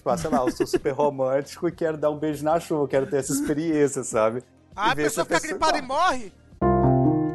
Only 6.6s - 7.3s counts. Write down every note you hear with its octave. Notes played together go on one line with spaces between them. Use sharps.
C2 F4
C3
D#3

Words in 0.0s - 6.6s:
Tipo, ah, sei lá, eu sou super romântico e quero dar um beijo na chuva, quero ter essa experiência, sabe? Ah, a pessoa se fica gripada e morre.